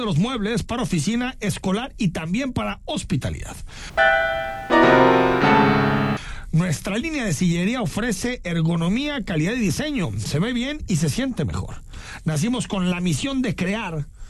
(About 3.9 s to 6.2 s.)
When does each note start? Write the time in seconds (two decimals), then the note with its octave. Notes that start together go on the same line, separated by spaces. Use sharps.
3.97 E5 G5 F#6 A6
4.70 B3 E4 F#4 D5 D#5 A#5
4.82 C3 F3 F#4 A#4 B5
5.40 G#1 C#3 G#3 A3 F#5 A5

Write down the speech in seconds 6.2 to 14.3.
Nuestra línea de sillería ofrece ergonomía, calidad y diseño. Se ve bien y se siente mejor. Nacimos con la misión de crear